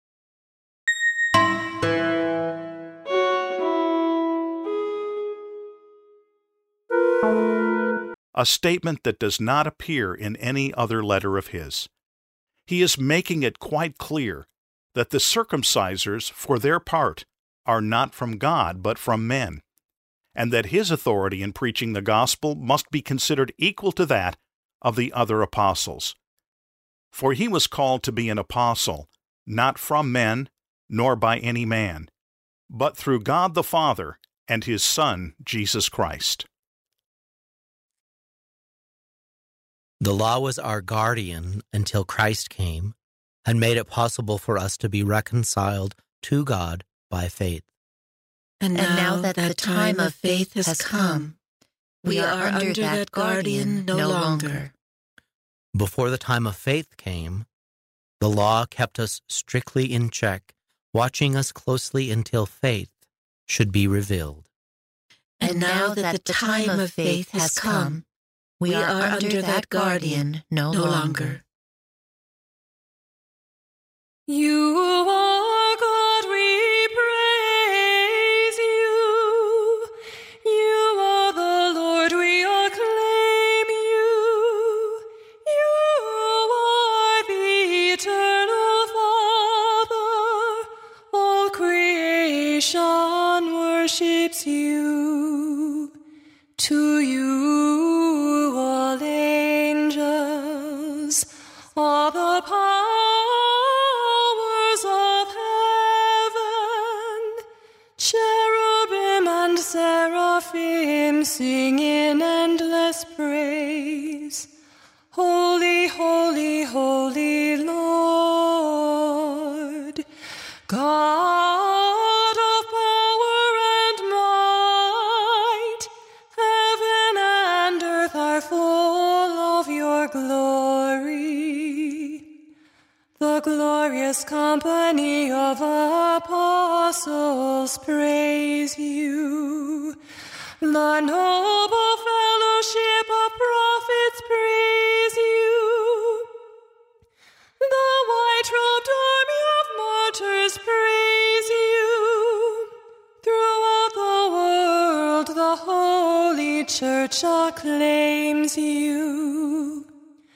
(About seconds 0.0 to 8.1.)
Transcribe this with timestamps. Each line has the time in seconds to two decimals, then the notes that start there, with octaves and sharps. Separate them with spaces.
0.88 A#6
1.34 E4 C6
1.83 E3
3.06 F#4 C#5
3.60 E4
4.65 G#4
6.91 F4 A#4 B4
7.23 A3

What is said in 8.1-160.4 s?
a statement that does not appear in any other letter of his. He is making it quite clear that the circumcisers, for their part, are not from God, but from men and that his authority in preaching the gospel must be considered equal to that of the other apostles. For he was called to be an apostle, not from men, nor by any man, but through God the Father and his Son, Jesus Christ. The law was our guardian until Christ came and made it possible for us to be reconciled to God by faith. And now, And now that, that the time of faith has come, we are under that guardian no longer. Before the time of faith came, the law kept us strictly in check, watching us closely until faith should be revealed. And now that the time of faith has come, we are under that guardian no longer. You are God, we praise you. You are the Lord, we acclaim you. You are the eternal Father. All creation worships you. To you, seraphim sing in endless praise. Holy, holy, holy Lord, God of power and might, heaven and earth are full of your glory. The glorious company of apostles praise you. The noble fellowship of prophets praise you. The white robed army of martyrs praise you. Throughout the world, the Holy Church acclaims you.